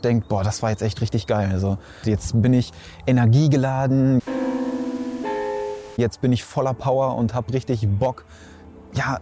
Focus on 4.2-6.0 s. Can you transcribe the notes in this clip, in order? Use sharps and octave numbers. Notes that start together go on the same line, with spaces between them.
B3 C4 D#4 E4 C5
G#4 C5 G#5 A5